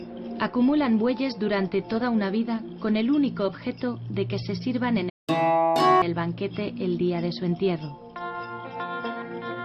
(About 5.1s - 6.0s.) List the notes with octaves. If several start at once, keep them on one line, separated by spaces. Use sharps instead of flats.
E3
E4 F#4 F#5